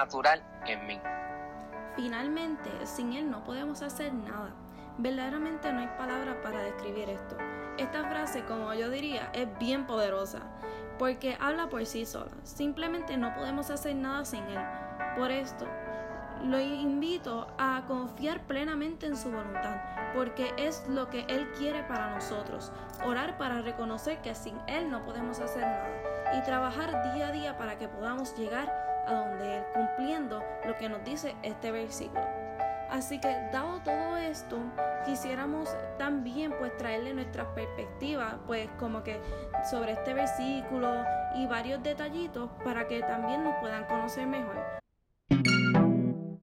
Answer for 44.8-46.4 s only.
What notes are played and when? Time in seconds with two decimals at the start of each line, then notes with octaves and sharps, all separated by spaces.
45.31 C3 F3 C#4
45.45 B2 F#3 G#3 F6 C#7
45.74 E3 G3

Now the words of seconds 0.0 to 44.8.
natural en mí. Finalmente, sin Él no podemos hacer nada. Verdaderamente no hay palabras para describir esto. Esta frase, como yo diría, es bien poderosa, porque habla por sí sola. Simplemente no podemos hacer nada sin Él. Por esto, lo invito a confiar plenamente en su voluntad, porque es lo que Él quiere para nosotros. Orar para reconocer que sin Él no podemos hacer nada y trabajar día a día para que podamos llegar a donde Él, cumpliendo lo que nos dice este versículo. Así que dado todo esto, quisiéramos también pues traerle nuestra perspectiva pues como que sobre este versículo y varios detallitos para que también nos puedan conocer mejor.